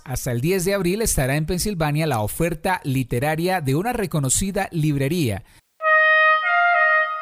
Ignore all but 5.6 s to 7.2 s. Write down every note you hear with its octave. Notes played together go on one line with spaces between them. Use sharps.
D#5
F5
D#5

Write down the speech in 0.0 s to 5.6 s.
Hasta el 10 de abril estará en Pensilvania la oferta literaria de una reconocida librería.